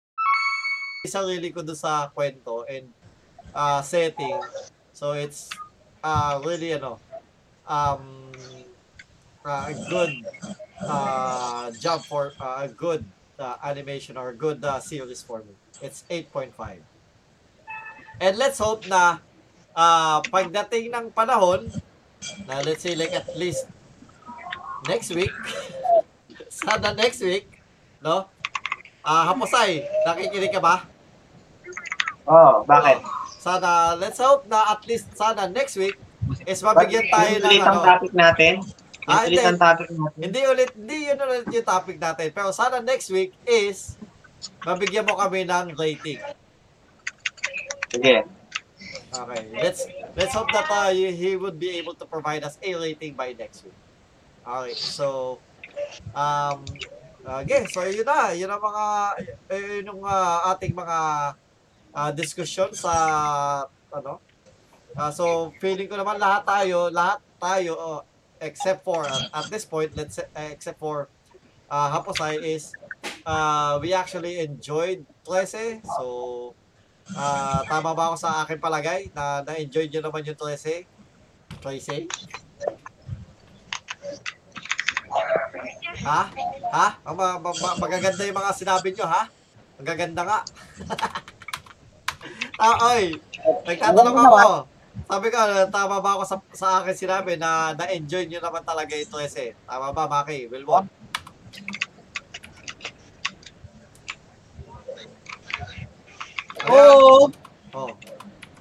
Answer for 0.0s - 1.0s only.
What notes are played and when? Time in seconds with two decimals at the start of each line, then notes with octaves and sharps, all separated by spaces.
0.18 E6
0.26 C#6
0.34 C#7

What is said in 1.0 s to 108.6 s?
yung sarili ko doon sa kwento and uh, setting. So, it's uh, really ano um uh, good uh, job for uh, good uh, animation or good uh, series for me. It's 8.5. And let's hope na uh, pagdating ng panahon, na let's say like at least next week, sana next week, no? Ah, Haposay, nakikinig ka ba? Oh, bakit? Sana, let's hope na at least sana next week is mabigyan tayo ng ulit ang ano. topic natin. Yung Ah, ulit ang topic natin. Hindi ulit, hindi yun ulit yung topic natin. Pero sana next week is mabigyan mo kami ng rating. Sige. Okay. Let's let's hope that uh, he he would be able to provide us a rating by next week. Okay. So um okay, so yun na, yun ang mga yun yung uh, ating mga uh, discussion sa ano. Uh, so feeling ko naman lahat tayo, lahat tayo oh, except for uh, at this point let's uh, except for uh, Haposay is uh, we actually enjoyed 13 so Ah, tama ba ako sa akin palagay na na-enjoy nyo naman yung 13? 13? Ha? Ha? Ang ma- ma- magaganda yung mga sinabi nyo, ha? Magaganda nga. ah, oy. Nagtatanong ako. Sabi ko, tama ba ako sa, sa akin sinabi na na-enjoy nyo naman talaga ito kasi. Tama ba, Maki? Wilbon? Oo! Oh.